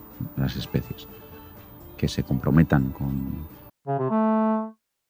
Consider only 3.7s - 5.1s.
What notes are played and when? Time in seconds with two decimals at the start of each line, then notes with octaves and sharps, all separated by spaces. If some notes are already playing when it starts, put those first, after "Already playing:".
3.87 C#3
3.99 C3
4.10 A3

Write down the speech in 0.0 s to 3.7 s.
de las especies, que se comprometan con,